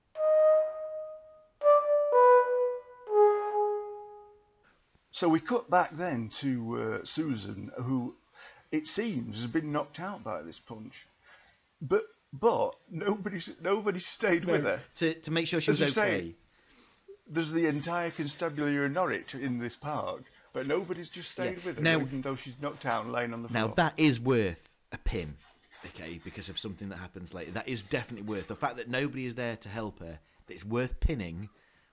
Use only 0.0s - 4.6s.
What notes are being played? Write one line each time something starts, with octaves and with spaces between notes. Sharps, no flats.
D#5
D5
B4
G#4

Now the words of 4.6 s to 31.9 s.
So we cut back then to uh, Susan, who it seems has been knocked out by this punch, but but nobody nobody stayed with her. To to make sure she was As say, okay. There's the entire constabulary of Norwich in this park, but nobody's just stayed Yeah. with her, Now- even though she's knocked out and laying on the floor. Now that is worth a pin, okay, because of something that happens later. That is definitely worth the fact that nobody is there to help her. That it's worth pinning